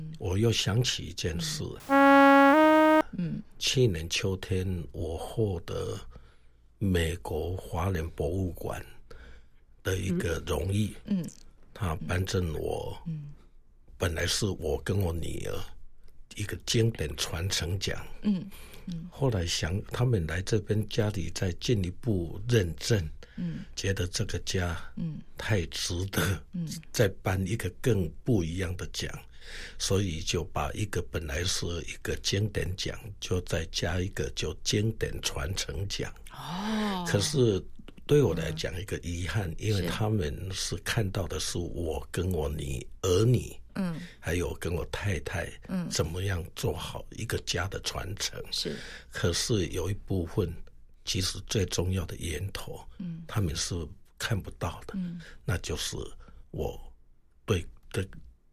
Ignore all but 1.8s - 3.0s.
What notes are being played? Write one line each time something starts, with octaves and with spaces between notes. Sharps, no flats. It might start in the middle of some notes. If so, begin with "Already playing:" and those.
C#4
D#4